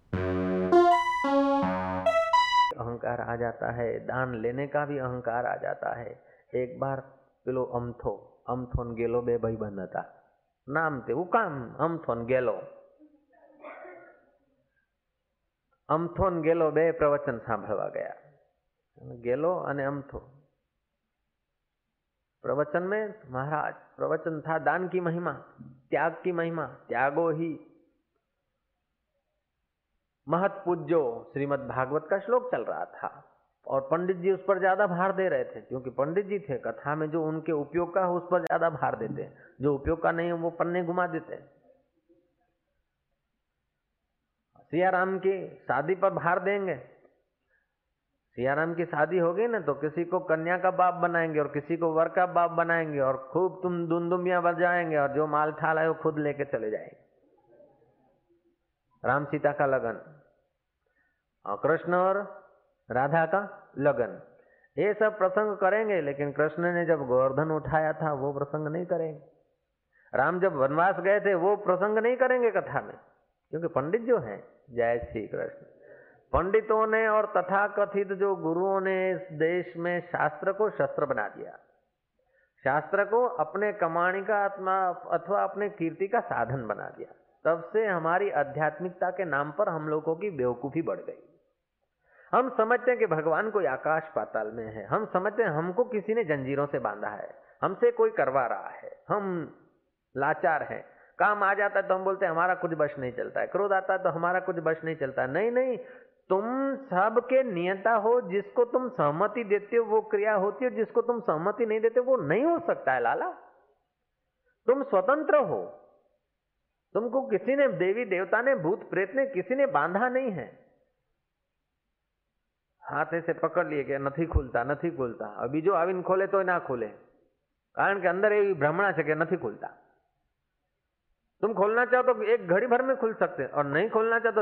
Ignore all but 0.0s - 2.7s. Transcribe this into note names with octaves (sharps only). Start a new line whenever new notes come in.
F#2
F4
B5
C#4
F#2
E5
B5